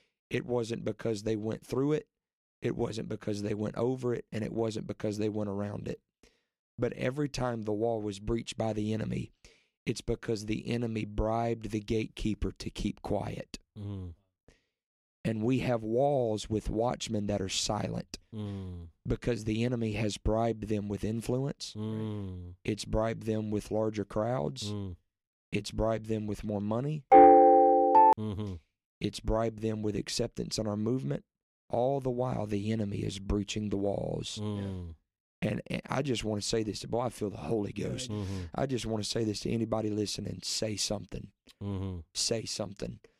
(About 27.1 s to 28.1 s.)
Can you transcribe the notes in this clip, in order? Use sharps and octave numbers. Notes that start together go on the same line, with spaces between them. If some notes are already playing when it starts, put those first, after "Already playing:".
D4 F4 A4 C5 G5
A5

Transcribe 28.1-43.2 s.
Mhm. It's bribed them with acceptance in our movement. All the while, the enemy is breaching the walls. Mm. And, and I just want to say this. To boy, I feel the Holy Ghost. Mhm. I just want to say this to anybody listening. Say something. Mhm. Say something.